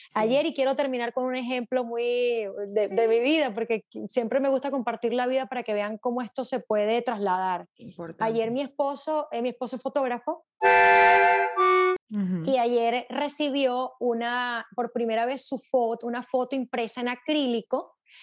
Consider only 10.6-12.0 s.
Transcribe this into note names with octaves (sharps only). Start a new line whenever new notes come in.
G4 B4 F5 A5
F#4 D6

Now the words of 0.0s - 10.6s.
Ayer, y quiero terminar con un ejemplo muy de, mi vida, porque siempre me gusta compartir la vida para que vean cómo esto se puede trasladar. Ayer mi esposo, eh, mi esposo es fotógrafo,